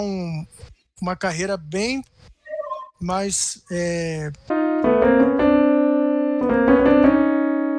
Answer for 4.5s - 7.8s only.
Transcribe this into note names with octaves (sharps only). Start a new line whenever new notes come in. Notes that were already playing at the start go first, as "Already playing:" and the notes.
Already playing: D#4 F4
A3 B3
A#3 C4
B3 C#4
C4 D4
B3
A#3 C4
B3 C#4
C#4
C4 D4
C#4 D#4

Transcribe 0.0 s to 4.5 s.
um, uma carreira bem mais é,